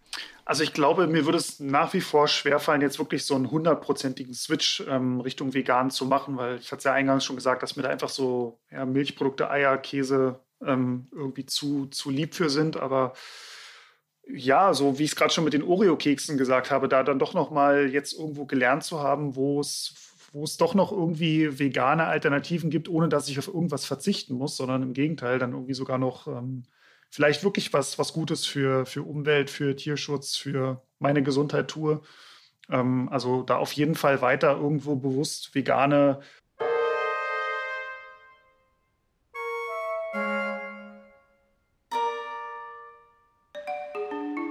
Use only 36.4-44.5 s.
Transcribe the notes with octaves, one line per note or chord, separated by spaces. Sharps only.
A4 A#4 C5 D5 D#5 F#5
A#4 C#6
E5
G#3 C#5 F5
A#4 D5 A#5
D5
F#5
G#4
D4
E4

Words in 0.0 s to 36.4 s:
Also ich glaube, mir würde es nach wie vor schwerfallen, jetzt wirklich so einen hundertprozentigen Switch ähm, Richtung vegan zu machen, weil ich hatte es ja eingangs schon gesagt, dass mir da einfach so ja, Milchprodukte, Eier, Käse ähm, irgendwie zu, zu lieb für sind. Aber ja, so wie ich es gerade schon mit den Oreo-Keksen gesagt habe, da dann doch noch mal jetzt irgendwo gelernt zu haben, wo es wo es doch noch irgendwie vegane Alternativen gibt, ohne dass ich auf irgendwas verzichten muss, sondern im Gegenteil dann irgendwie sogar noch ähm, vielleicht wirklich was, was Gutes für, für Umwelt, für Tierschutz, für meine Gesundheit tue. Ähm, also da auf jeden Fall weiter irgendwo bewusst vegane